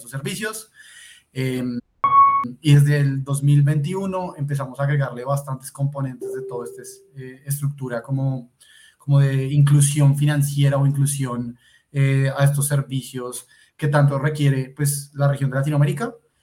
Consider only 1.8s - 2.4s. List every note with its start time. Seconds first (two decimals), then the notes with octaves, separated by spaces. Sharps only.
2.04 C#6